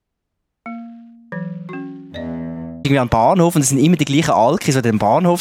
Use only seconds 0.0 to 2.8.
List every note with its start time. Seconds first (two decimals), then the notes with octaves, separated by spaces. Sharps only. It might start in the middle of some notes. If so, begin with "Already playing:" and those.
0.66 A#3
1.32 E3 F#3
1.69 C#4 F#4
2.14 E2 D5 D#5